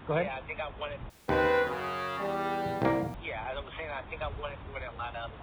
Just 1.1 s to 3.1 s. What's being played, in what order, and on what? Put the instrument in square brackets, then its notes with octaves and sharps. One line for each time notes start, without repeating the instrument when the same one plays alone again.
[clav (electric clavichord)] D#2 [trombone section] C#3 C4 B4
[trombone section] F#2 C#3
E2 G3
[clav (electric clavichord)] C2 A#3